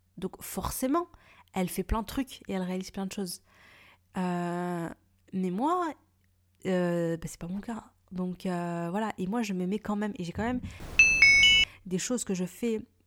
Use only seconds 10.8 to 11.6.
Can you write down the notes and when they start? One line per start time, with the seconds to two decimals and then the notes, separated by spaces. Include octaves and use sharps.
10.99 E7
11.22 C#7
11.43 F#7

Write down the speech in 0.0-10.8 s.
Donc, forcément, elle fait plein de trucs et elle réalise plein de choses. Euh, mais moi, euh, bah, c'est pas mon cas. Donc euh, voilà, et moi je me mets quand même, et j'ai quand même